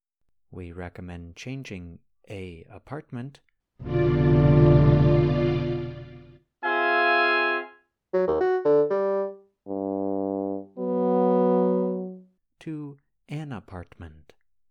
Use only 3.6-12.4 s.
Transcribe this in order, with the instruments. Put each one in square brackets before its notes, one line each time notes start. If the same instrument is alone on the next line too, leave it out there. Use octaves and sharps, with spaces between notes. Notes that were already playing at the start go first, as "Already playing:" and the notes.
[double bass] F1 D3 [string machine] B2 F4 D5
[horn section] C4 F4 G#4 E5 F5 G#5
[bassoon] F#3
D#2
F#4
D3
G3
[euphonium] G2
[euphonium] F#3 [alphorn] B3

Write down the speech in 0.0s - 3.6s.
We recommend changing a apartment